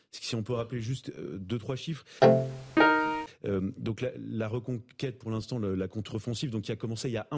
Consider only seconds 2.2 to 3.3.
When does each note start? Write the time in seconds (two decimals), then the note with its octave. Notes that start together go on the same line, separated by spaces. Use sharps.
2.22 C3 F3 A3
2.77 D#4 A#4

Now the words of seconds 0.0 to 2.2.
Si on peut rappeler juste euh, deux trois chiffres,